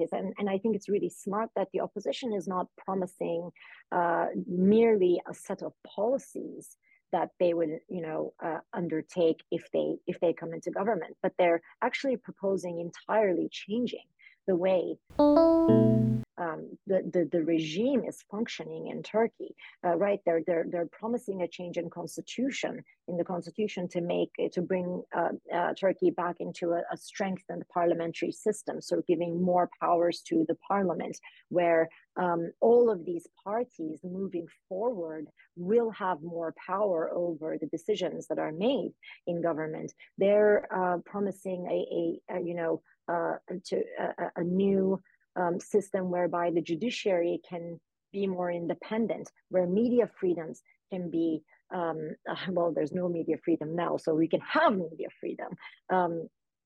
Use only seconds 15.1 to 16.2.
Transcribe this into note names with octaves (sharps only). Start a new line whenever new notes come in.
D4
E4
B2 A3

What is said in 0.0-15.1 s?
is, and, and I think it's really smart that the opposition is not promising uh, merely a set of policies that they would you know uh, undertake if they if they come into government, but they're actually proposing entirely changing the way